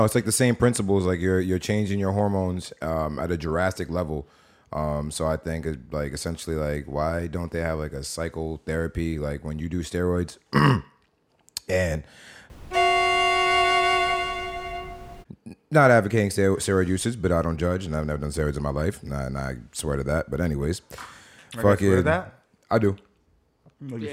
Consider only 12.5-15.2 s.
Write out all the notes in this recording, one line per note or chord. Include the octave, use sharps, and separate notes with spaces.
F#4 F5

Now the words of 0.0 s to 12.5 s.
It's like the same principles. Like you're you're changing your hormones um, at a drastic level. Um, so I think it, like essentially like why don't they have like a cycle therapy like when you do steroids and